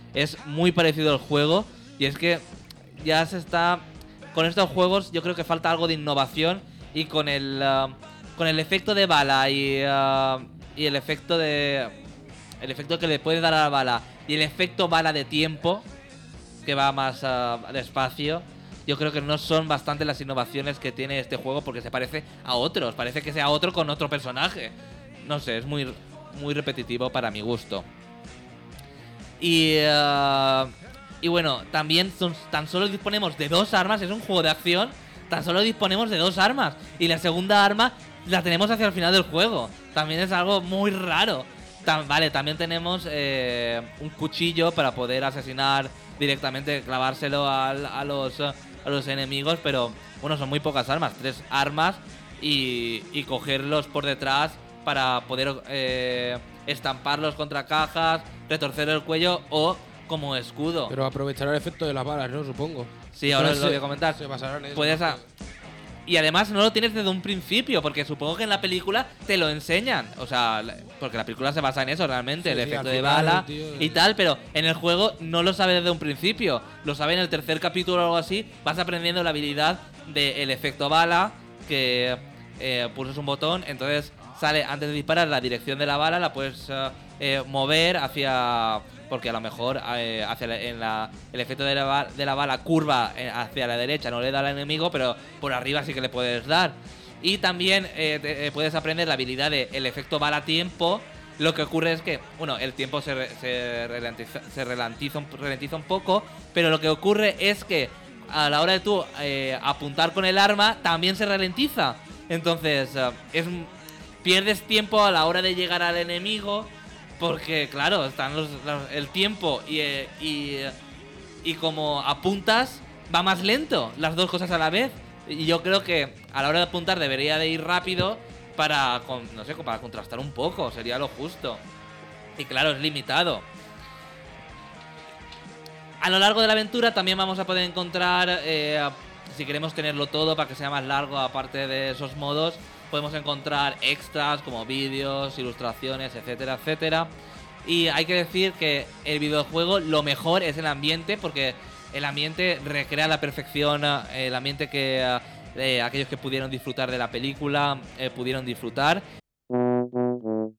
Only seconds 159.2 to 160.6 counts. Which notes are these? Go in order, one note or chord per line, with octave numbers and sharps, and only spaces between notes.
B2
B2
A2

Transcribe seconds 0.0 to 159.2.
Es muy parecido al juego y es que ya se está con estos juegos yo creo que falta algo de innovación y con el ah, con el efecto de bala y, ah, y el efecto de el efecto que le puedes dar a la bala y el efecto bala de tiempo que va más ah, despacio yo creo que no son bastante las innovaciones que tiene este juego porque se parece a otros parece que sea otro con otro personaje no sé es muy muy repetitivo para mi gusto y, ah, y bueno, también son- tan solo disponemos de dos armas, es un juego de acción, tan solo disponemos de dos armas. Y la segunda arma la tenemos hacia el final del juego. También es algo muy raro. Vale, también tenemos eh, un cuchillo para poder asesinar directamente, clavárselo al- a, los, a los enemigos, pero bueno, son muy pocas armas, tres armas y, y cogerlos por detrás para poder eh, estamparlos contra cajas, retorcer el cuello o como escudo. Pero aprovechará el efecto de las balas, ¿no? Supongo. Sí, ahora Entonces lo voy a comentar. Se basarán en eso. Puedes a- Y además no lo tienes desde un principio, porque supongo que en la película te lo enseñan. O sea, porque la película se basa en eso realmente, Sí, el sí, efecto de bala tío, y tal, pero en el juego no lo sabes desde un principio. Lo sabes en el tercer capítulo o algo así. Vas aprendiendo la habilidad del efecto bala, que eh, pulsas un botón, entonces sale antes de disparar la dirección de la bala, la puedes eh, eh, mover hacia. Porque a lo mejor eh, hacia en la, el efecto de la, de la bala curva eh, hacia la derecha no le da al enemigo, pero por arriba sí que le puedes dar. Y también eh, puedes aprender la habilidad de el efecto bala tiempo, Lo que ocurre es que, bueno, el tiempo se, se, ralentiza, se ralentiza, un, un poco, pero lo que ocurre es que a la hora de tú apuntar con el arma también se ralentiza. Entonces, es, pierdes tiempo a la hora de llegar al enemigo, porque, claro, están los, el tiempo y, eh, y, y como apuntas, va más lento, las dos cosas a la vez. Y yo creo que a la hora de apuntar debería de ir rápido para, no sé, para contrastar un poco, sería lo justo. Y claro, es limitado. A lo largo de la aventura también vamos a poder encontrar, eh, si queremos tenerlo todo para que sea más largo, aparte de esos modos, podemos encontrar extras como vídeos, ilustraciones, etcétera, etcétera. Y hay que decir que el videojuego lo mejor es el ambiente, porque el ambiente recrea la perfección eh, el ambiente que eh, aquellos que pudieron disfrutar de la película eh, pudieron disfrutar.